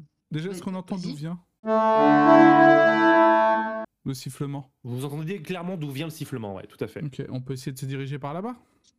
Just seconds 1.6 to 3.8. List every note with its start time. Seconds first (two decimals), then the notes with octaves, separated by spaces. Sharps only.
1.66 A3
1.96 D3
2.26 E4
2.56 E4
2.85 A3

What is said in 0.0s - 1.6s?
Déjà, est-ce qu'on entend d'où vient